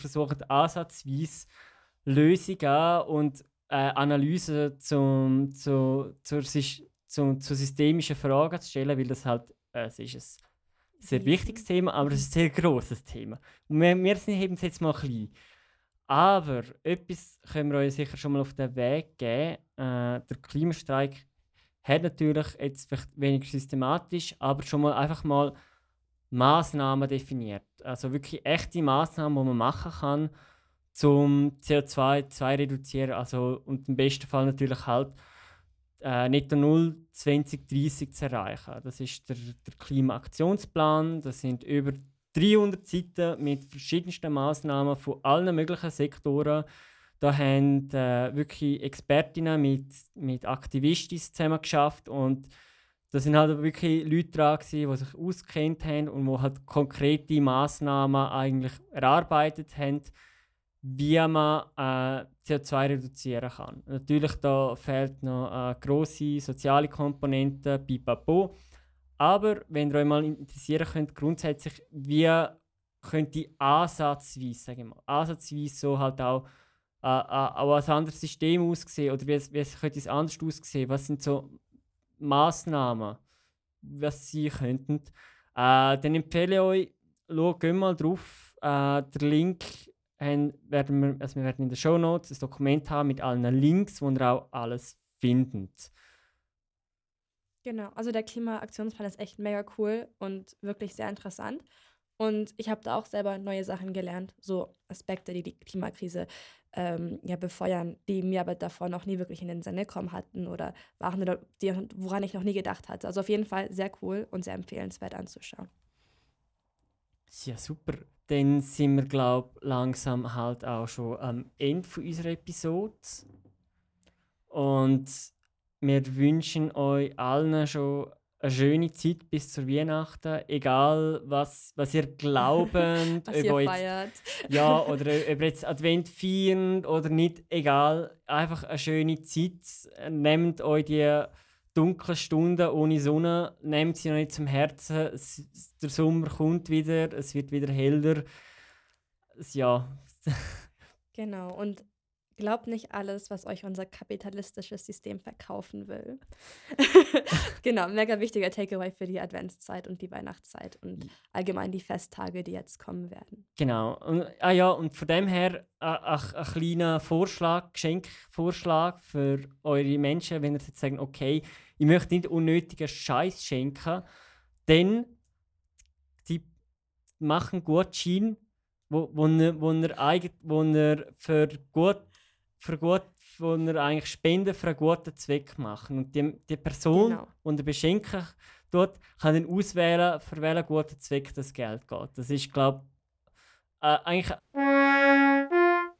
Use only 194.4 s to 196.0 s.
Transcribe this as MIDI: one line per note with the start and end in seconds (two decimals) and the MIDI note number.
194.57 195.42 61
195.51 195.83 65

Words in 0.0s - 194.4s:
versuchen, ansatzweise Lösungen und äh, Analysen zum, zu, zur, zu, zu systemischen Fragen zu stellen, weil das halt äh, es ist ein sehr wichtiges Thema, aber es ist ein sehr grosses Thema. Und wir, wir heben es jetzt mal klein. Aber etwas können wir euch sicher schon mal auf den Weg geben. Äh, der Klimastreik hat natürlich jetzt vielleicht weniger systematisch, aber schon mal einfach mal Maßnahmen definiert. Also wirklich echte Maßnahmen, die man machen kann, um CO2 zu reduzieren. Also, und im besten Fall natürlich halt äh, Netto Null 2030 zu erreichen. Das ist der, der Klimaaktionsplan. Das sind über 300 Seiten mit verschiedensten Maßnahmen von allen möglichen Sektoren. Da haben äh, wirklich Expertinnen mit, mit Aktivisten zusammen geschafft und da sind halt wirklich Leute dran, gewesen, die sich auskennt haben und die halt konkrete Maßnahmen eigentlich erarbeitet haben, wie man äh, CO2 reduzieren kann. Natürlich da fehlt noch eine grosse soziale Komponente, pipapo. Aber wenn ihr euch mal interessieren könnt, grundsätzlich, wie könnte ansatzweise, sagen wir, ansatzweise so halt auch, äh, äh, auch ein anderes System aussehen oder wie, wie könnte es anders aussehen? Was sind so Massnahmen, was sie könnten? Äh, dann empfehle ich euch, schaut mal drauf. Äh, der Link haben, werden wir, also wir werden in den Show Notes ein Dokument haben mit allen Links, wo ihr auch alles findet. Genau, also der Klimaaktionsplan ist echt mega cool und wirklich sehr interessant. Und ich habe da auch selber neue Sachen gelernt, so Aspekte, die die Klimakrise ähm, ja, befeuern, die mir aber davor noch nie wirklich in den Sinn gekommen hatten oder waren, die, woran ich noch nie gedacht hatte. Also auf jeden Fall sehr cool und sehr empfehlenswert anzuschauen. Ja, super. Dann sind wir, glaube ich, langsam halt auch schon am Ende unserer Episode. Und wir wünschen euch allen schon eine schöne Zeit bis zur Weihnachten, egal was, was ihr glaubt, was ob ihr jetzt, feiert. ja, oder ob ihr jetzt Advent feiern oder nicht, egal, einfach eine schöne Zeit. Nehmt euch die dunklen Stunden ohne Sonne, nehmt sie noch nicht zum Herzen. Es, der Sommer kommt wieder, es wird wieder heller. Ja. genau, und Glaubt nicht alles, was euch unser kapitalistisches System verkaufen will. genau, mega wichtiger Takeaway für die Adventszeit und die Weihnachtszeit und allgemein die Festtage, die jetzt kommen werden. Genau. Und, ah ja, und von dem her äh, ein kleiner Vorschlag, Geschenkvorschlag für eure Menschen, wenn ihr jetzt sagen, okay, ich möchte nicht unnötigen Scheiß schenken, dann die machen Gutschein, wo, wo, ihr, wo, ihr, wo ihr für gut für gut, wo er eigentlich Spenden für einen guten Zweck machen. Und die, die Person, genau. die er beschenken tut, kann dann auswählen, für welchen guten Zweck das Geld geht. Das ist, glaube ich, äh, eigentlich